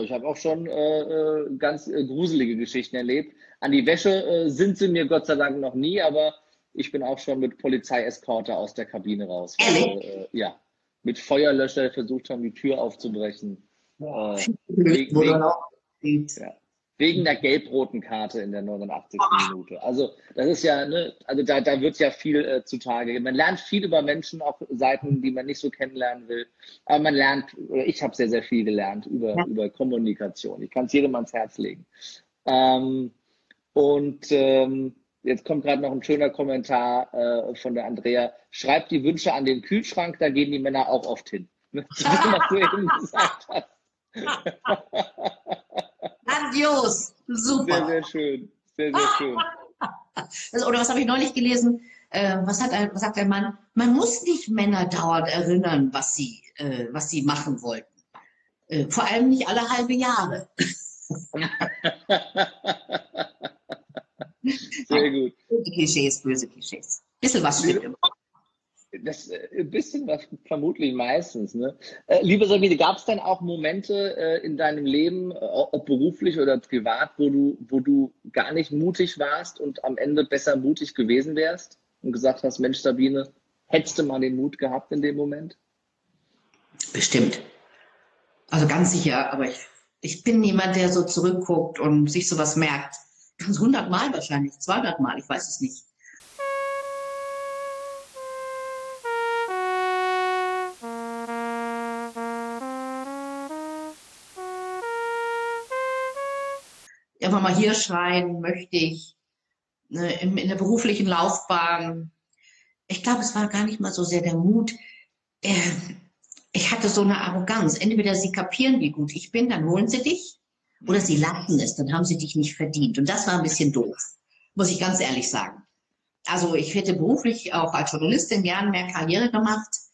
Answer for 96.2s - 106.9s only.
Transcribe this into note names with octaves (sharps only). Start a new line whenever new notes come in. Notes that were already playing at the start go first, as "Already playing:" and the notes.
C#5
C#5
C5
A#4
F#4
A#3
A#3
A#3
C4
C#4
D#4
F#4
A#4
C5
C#5